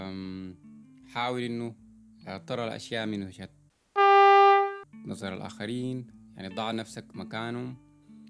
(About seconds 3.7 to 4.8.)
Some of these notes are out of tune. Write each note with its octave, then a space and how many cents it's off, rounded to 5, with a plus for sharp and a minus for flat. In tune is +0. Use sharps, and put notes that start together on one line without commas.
G4 +20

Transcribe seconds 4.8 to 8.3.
نظر الآخرين يعني ضع نفسك مكانهم.